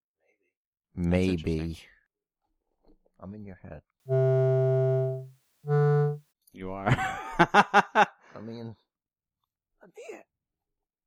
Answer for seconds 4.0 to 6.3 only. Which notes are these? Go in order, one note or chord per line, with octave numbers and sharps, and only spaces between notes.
C3
D3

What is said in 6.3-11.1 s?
You are. I mean, let me in.